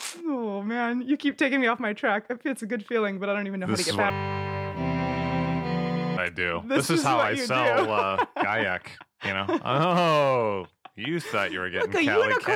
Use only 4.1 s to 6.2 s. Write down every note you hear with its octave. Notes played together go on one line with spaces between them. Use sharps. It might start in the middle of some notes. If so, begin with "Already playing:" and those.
Already playing: G2 D3 G3
E2 C3 E3 G3 C4
D3 F3 B3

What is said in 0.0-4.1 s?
oh man, you keep taking me off my track. It's a good feeling, but I don't even know This how to is get what